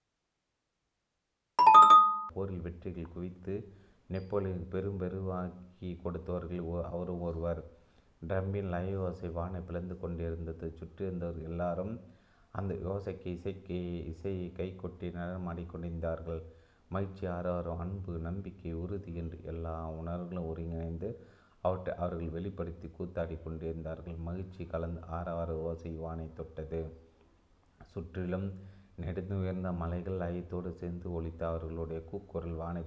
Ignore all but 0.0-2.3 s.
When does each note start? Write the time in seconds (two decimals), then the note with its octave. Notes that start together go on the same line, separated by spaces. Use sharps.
1.59 B5
1.67 A5
1.74 D#6
1.82 E6
1.90 D#6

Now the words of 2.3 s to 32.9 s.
போரில் வெற்றிகள் குவித்து நெப்போலியன் பெரும் பெருவாக்கி கொடுத்தவர்கள் அவரும் ஒருவர். ட்ரம்பின் லைவ் ஓசை வானை பிளந்து கொண்டிருந்தது. சுற்றியிருந்தவர் எல்லாரும் அந்த யோசைக்கு இசைக்கு இசையை கை கொட்டி நடனமாடிக்கொண்டிருந்தார்கள் மகிழ்ச்சி ஆரவாரம் அன்பு நம்பிக்கை உறுதி என்று எல்லா உணர்வுகளும் ஒருங்கிணைந்து அவற்றை அவர்கள் வெளிப்படுத்தி கூத்தாடி கொண்டிருந்தார்கள். மகிழ்ச்சி கலந்து ஆறாறு ஓசை வானை தொட்டது. சுற்றிலும் நெடுந்து உயர்ந்த மலைகள் ஐயத்தோடு சேர்ந்து ஒழித்த அவர்களுடைய கூக்குரல் வானை